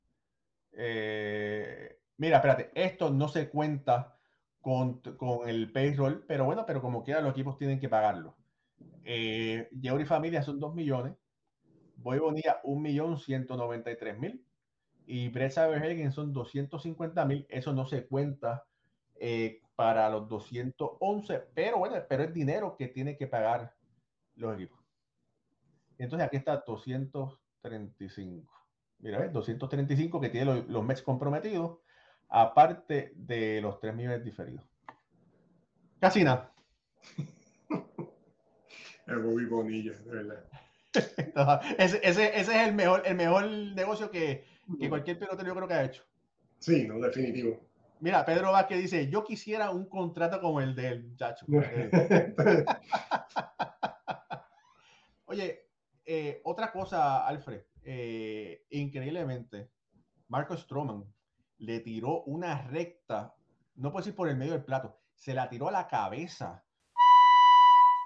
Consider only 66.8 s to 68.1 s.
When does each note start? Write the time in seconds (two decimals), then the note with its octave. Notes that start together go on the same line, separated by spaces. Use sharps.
66.99 B5